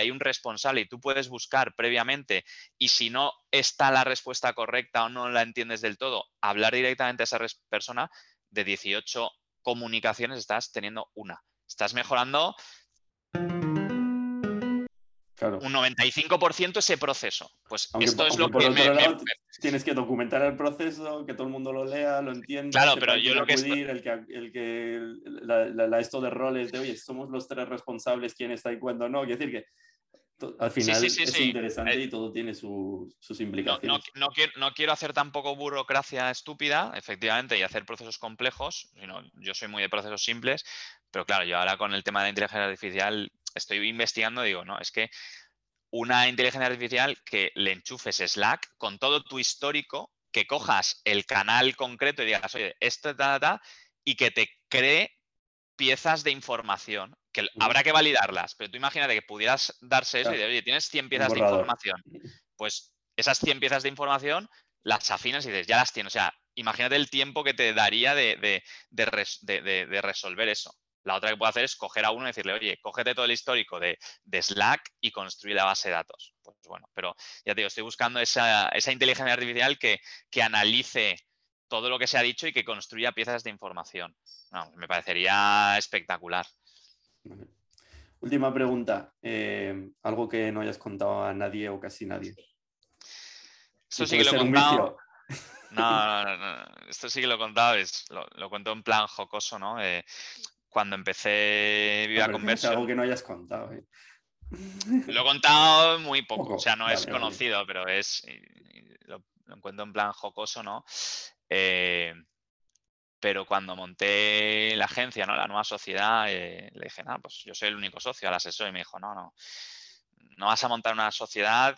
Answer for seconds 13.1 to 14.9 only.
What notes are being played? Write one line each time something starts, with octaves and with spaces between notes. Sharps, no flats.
F3
F3
D#3
G3
B3
G#3
B3